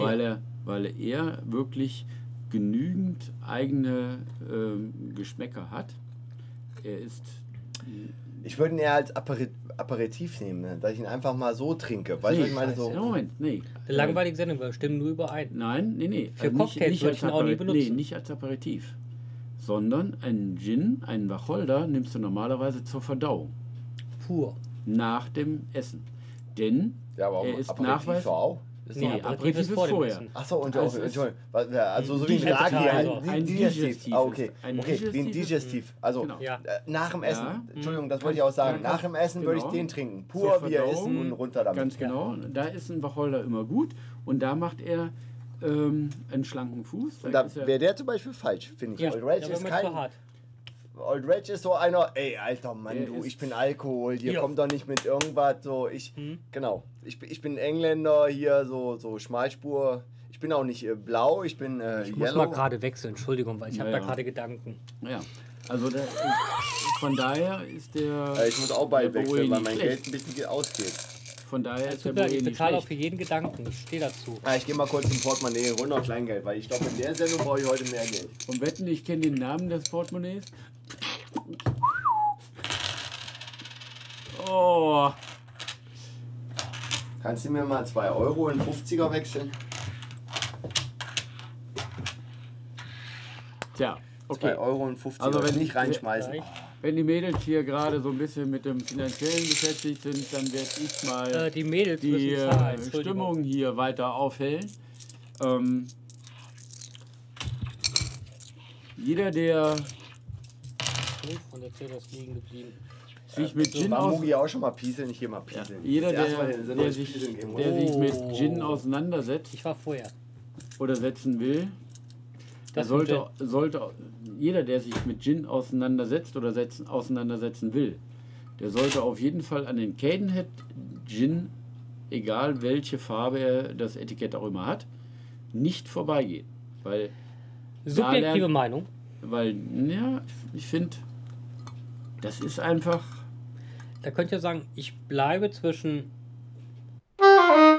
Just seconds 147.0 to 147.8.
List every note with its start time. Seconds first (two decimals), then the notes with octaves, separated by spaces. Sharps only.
147.21 G4
147.38 F4
147.50 D4
147.55 D#4